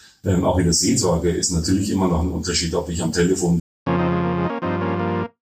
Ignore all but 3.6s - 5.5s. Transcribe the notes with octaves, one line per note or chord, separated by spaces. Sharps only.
F2 C#3 F3 A#3 C#4
C4 D#4
G#3
A#3
G#3
D#4
A#3 C#4
G2 F3 C4 D#4
A#3 C#4
A#3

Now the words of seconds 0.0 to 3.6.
Ähm, auch in der Seelsorge ist natürlich immer noch ein Unterschied, ob ich am Telefon